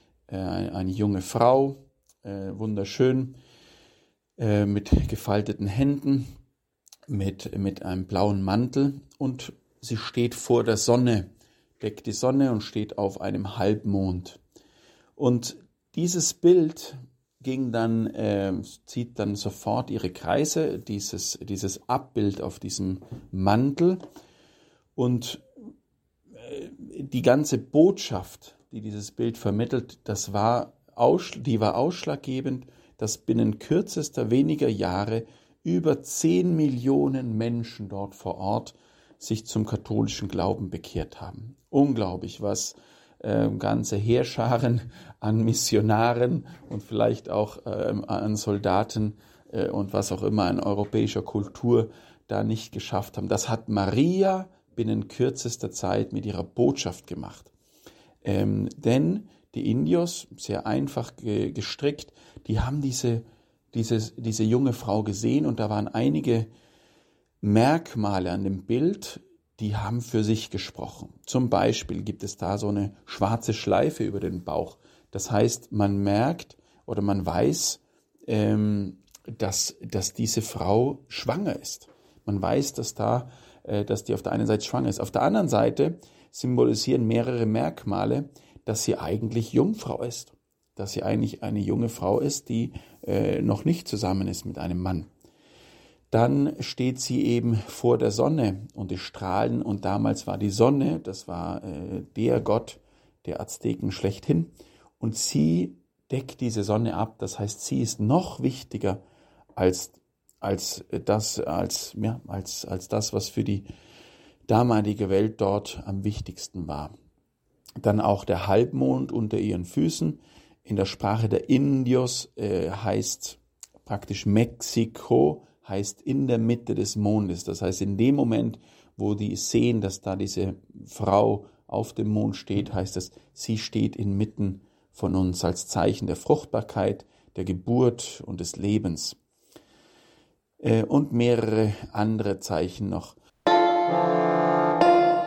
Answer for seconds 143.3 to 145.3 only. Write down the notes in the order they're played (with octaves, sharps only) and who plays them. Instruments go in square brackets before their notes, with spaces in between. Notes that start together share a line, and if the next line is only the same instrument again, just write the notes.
[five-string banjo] F4 A4
[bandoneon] D3 E3 F3
[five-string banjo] F4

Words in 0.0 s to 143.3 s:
äh, eine junge Frau, äh, wunderschön, äh, mit gefalteten Händen, mit, mit einem blauen Mantel und sie steht vor der Sonne, deckt die Sonne und steht auf einem Halbmond. Und dieses Bild ging dann, äh, zieht dann sofort ihre Kreise, dieses, dieses Abbild auf diesem Mantel und äh, die ganze Botschaft, die dieses Bild vermittelt, das war, die war ausschlaggebend, dass binnen kürzester weniger Jahre über zehn Millionen Menschen dort vor Ort sich zum katholischen Glauben bekehrt haben. Unglaublich, was äh, ganze Heerscharen an Missionaren und vielleicht auch äh, an Soldaten äh, und was auch immer an europäischer Kultur da nicht geschafft haben. Das hat Maria binnen kürzester Zeit mit ihrer Botschaft gemacht. Ähm, denn die Indios, sehr einfach gestrickt, die haben diese dieses, diese junge Frau gesehen und da waren einige Merkmale an dem Bild, die haben für sich gesprochen. Zum Beispiel gibt es da so eine schwarze Schleife über den Bauch. Das heißt, man merkt oder man weiß, ähm, dass, dass diese Frau schwanger ist. Man weiß, dass da, äh, dass die auf der einen Seite schwanger ist. Auf der anderen Seite symbolisieren mehrere Merkmale, dass sie eigentlich Jungfrau ist dass sie eigentlich eine junge Frau ist, die äh, noch nicht zusammen ist mit einem Mann. Dann steht sie eben vor der Sonne und die Strahlen und damals war die Sonne, das war äh, der Gott der Azteken schlechthin und sie deckt diese Sonne ab, das heißt, sie ist noch wichtiger als als das als ja, als als das, was für die damalige Welt dort am wichtigsten war. Dann auch der Halbmond unter ihren Füßen, in der Sprache der Indios äh, heißt praktisch Mexiko, heißt in der Mitte des Mondes. Das heißt, in dem Moment, wo die sehen, dass da diese Frau auf dem Mond steht, heißt es, sie steht inmitten von uns als Zeichen der Fruchtbarkeit, der Geburt und des Lebens. Äh, und mehrere andere Zeichen noch.